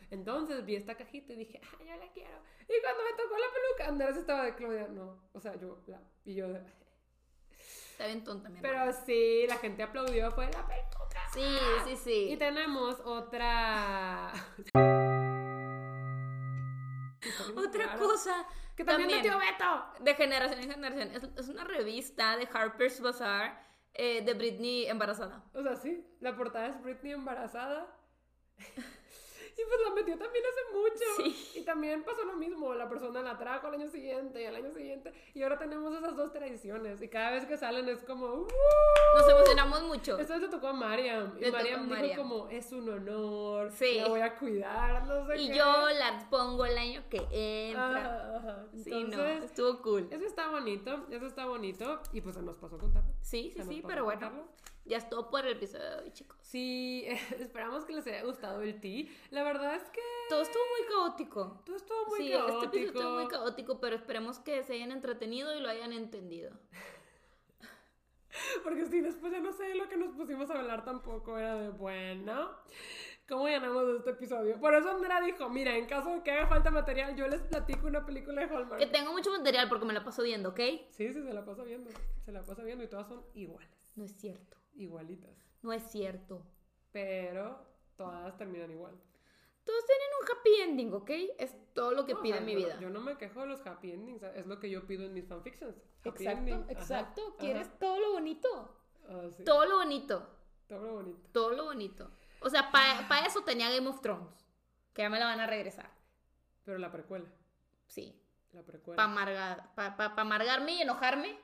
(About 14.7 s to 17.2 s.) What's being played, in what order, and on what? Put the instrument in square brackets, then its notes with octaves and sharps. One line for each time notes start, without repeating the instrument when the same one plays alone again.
[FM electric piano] C3 D#6 B6 [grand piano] G4 C#5 E5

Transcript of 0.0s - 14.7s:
Entonces vi esta cajita y dije, ah, yo la quiero. Y cuando me tocó la peluca, Andrés estaba de Claudia, no. O sea, yo la. Y yo de. Está bien tonta, mi. Pero sí, la gente aplaudió, fue la peluca. Sí, sí, sí. Y tenemos otra.